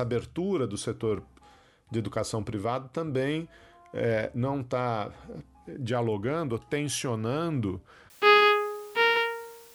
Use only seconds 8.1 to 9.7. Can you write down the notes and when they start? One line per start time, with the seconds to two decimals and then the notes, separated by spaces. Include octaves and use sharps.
8.23 G#4
8.96 A#4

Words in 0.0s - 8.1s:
abertura do setor de educação privado também é, não está dialogando, tensionando